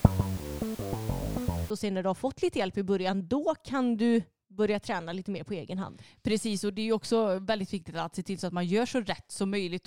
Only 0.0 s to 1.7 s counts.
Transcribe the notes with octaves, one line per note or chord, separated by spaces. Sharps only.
F#2
F#2
D2
A3
G2
A2
F1
G#1
B3
E2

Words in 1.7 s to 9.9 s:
Och sen när du har fått lite hjälp i början, då kan du börja träna lite mer på egen hand. Precis, och det är ju också väldigt viktigt att se till så att man gör så rätt som möjligt.